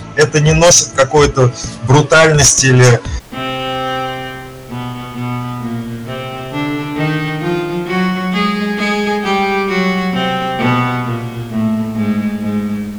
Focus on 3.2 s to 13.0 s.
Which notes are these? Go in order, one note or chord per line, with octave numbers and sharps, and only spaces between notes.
C3 C4
B2 B3
B2 B3
A#2 A#3
C3 C4
D3 D4
D#3 D#4
F3 F4
F#3 F#4
G#3 G#4
G#3 G#4
G3 G4
F#3 F#4
C3 C4
B2 B3
A#2 A#3
A2 A3
G#2 G#3
G#2 G#3